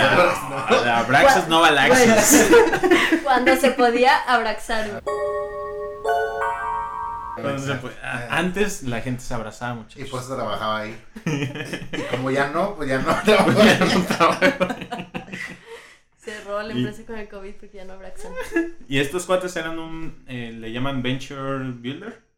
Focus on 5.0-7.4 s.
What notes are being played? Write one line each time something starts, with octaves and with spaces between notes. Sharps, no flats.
G#4 D5 C#6 A#6
A4 C#5 F5 G5 F#6
A#5 B5 C#6 D6 E6 G6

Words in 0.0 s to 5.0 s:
Ah, Abraxas no Galaxias. Cuando se podía abrazar, güey.